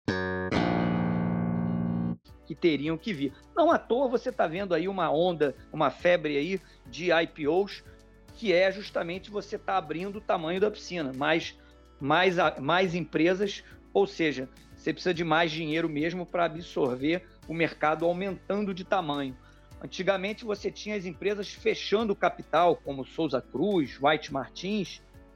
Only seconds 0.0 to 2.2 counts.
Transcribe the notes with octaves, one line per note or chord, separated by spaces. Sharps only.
F#2
A#1 D#2 G#2